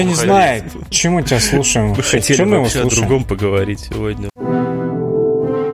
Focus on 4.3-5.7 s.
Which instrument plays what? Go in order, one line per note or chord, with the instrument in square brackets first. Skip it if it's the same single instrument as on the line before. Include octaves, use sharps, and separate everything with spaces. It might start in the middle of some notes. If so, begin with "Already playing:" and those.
[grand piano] C3 [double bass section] E3 B3
[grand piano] B2
C3
D3
C3
D3
E3
[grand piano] D3 [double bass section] C4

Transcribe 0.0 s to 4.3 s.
Я не знаю, чему тебя слушаем. Мы хотели мы вообще о другом поговорить сегодня.